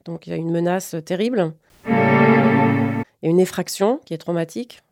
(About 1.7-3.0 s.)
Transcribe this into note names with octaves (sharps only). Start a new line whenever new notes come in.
A2 C#3 G3 A#3 C#4 A4